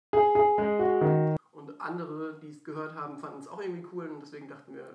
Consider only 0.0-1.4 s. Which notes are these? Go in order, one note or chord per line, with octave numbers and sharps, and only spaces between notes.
G#4
G#4
G#3
F#4
D#3